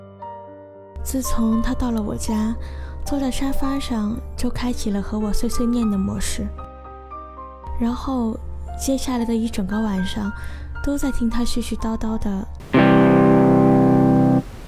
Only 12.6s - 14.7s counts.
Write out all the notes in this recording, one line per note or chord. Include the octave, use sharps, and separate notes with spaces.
C3 E3 G3